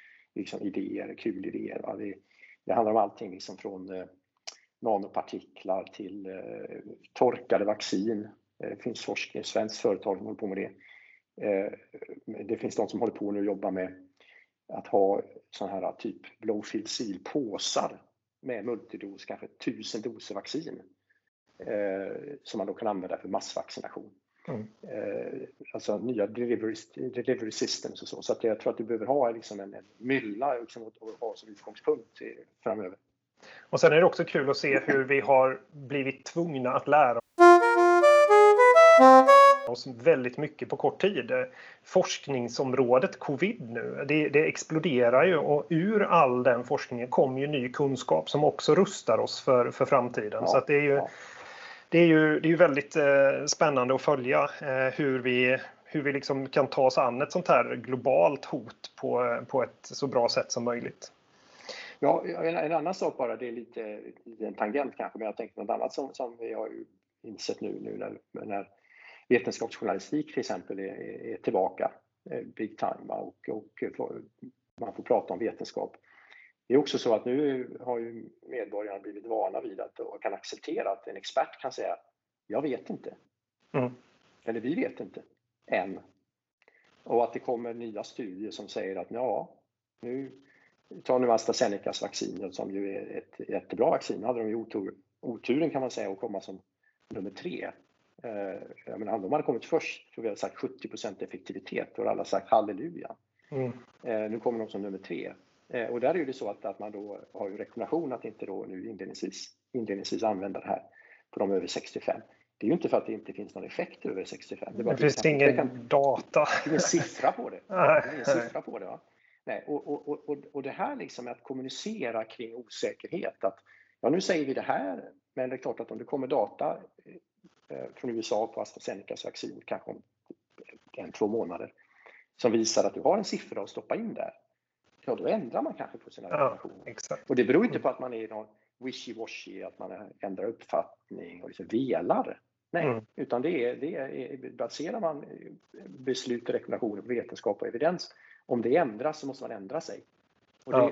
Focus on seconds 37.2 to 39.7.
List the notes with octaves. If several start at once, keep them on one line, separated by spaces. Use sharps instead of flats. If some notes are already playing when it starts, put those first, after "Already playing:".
F4
A#4
F4
D5
G#4
B4
E5
C4
C#5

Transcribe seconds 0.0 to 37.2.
liksom, idéer, kul idéer. Det, det handlar om allting liksom från eh, nanopartiklar till eh, torkade vaccin. Eh, det finns forskning, svenskt företag som håller på med det. Eh, det finns de som håller på nu och jobbar med att ha sådana här typ blowfield seal påsar med multidos, kanske tusen doser vaccin som man då kan använda för massvaccination. Mm. alltså nya delivery, delivery systems och så. Så att jag tror att du behöver ha liksom en, en mylla liksom, att, att ha som utgångspunkt framöver. Och sen är det också kul att se hur vi har blivit tvungna att lära